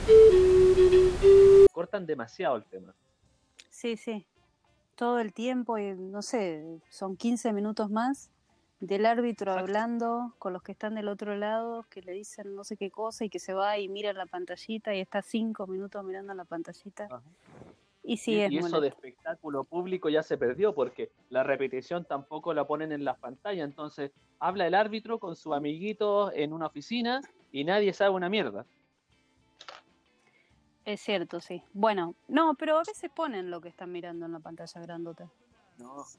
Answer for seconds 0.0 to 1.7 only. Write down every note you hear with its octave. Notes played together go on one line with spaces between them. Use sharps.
A4
F#4
F#4
F#4
G4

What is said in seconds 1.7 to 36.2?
cortan demasiado el tema. Sí, sí. Todo el tiempo, y no sé, son 15 minutos más del árbitro hablando con los que están del otro lado, que le dicen no sé qué cosa y que se va y mira la pantallita y está cinco minutos mirando la pantallita. Ajá. Y sí, y, es y eso de espectáculo público ya se perdió porque la repetición tampoco la ponen en las pantallas. Entonces habla el árbitro con su amiguito en una oficina y nadie sabe una mierda. Es cierto, sí. Bueno, no, pero a veces ponen lo que están mirando en la pantalla grandota. No,